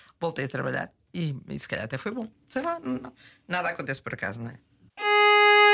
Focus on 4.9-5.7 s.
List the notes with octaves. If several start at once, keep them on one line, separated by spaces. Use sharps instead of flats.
G#4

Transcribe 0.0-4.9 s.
voltei a trabalhar e, e se calhar até foi bom. Sei lá, não, nada acontece por acaso, não é?